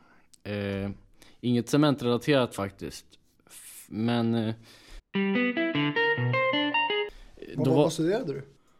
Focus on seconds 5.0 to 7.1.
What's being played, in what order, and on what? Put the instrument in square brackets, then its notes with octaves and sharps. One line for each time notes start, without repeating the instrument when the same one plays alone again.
[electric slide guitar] G3
B3
E4
D3
A#4
B2
C5
D4
A#5
G#4